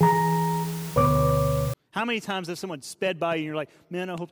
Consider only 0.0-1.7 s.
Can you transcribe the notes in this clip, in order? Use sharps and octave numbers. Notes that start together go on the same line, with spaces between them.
E3 G#4 A#5
D2 B2 B4 C#5 D6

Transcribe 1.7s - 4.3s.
How many times has someone sped by you and you're like, man, I hope